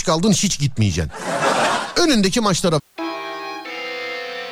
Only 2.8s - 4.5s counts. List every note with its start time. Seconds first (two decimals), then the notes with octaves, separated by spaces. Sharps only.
2.99 D#3 E4 G4 G5 G#5
3.66 B3 C4 A4 F5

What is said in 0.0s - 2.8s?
kaldın hiç gitmeyeceksin. Önündeki maçlara